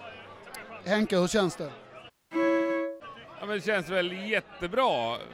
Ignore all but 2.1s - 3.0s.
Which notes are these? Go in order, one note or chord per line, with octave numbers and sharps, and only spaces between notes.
E4 C#5